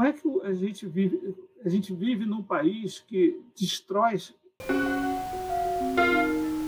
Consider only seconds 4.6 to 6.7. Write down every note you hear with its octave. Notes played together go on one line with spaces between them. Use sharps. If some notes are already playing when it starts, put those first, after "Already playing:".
Already playing: C5
C#4 F#4
F#5
F#5
F#5
F#4
F5
F#4
C4
F4 A#4
D#4
D#4
D#4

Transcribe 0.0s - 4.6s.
é que a gente vive? A gente vive num país que destrói